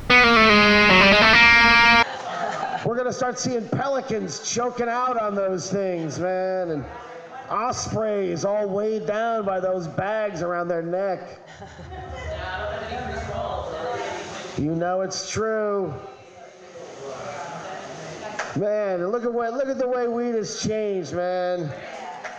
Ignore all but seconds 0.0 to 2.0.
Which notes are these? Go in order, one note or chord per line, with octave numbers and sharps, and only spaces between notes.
B3
A#3
A3
G#3
F#3
G3
G#3
A3
A#3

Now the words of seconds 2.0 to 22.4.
We're gonna start seeing pelicans choking out on those things, man, and ospreys all weighed down by those bags around their neck. You know it's true. Man, look at what look at the way weed has changed, man.